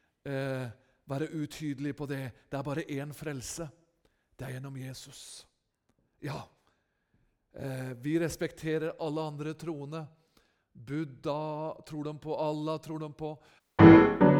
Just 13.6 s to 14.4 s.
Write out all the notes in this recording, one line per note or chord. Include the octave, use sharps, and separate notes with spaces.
A1 A2 E3 G#3 B3
D3 F#3 B3 D4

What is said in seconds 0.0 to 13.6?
eh, være utydelige på det. Det er bare én frelse. Det er gjennom Jesus. Ja, Eh, vi respekterer alle andre troende. Buddha tror de på, Allah tror de på,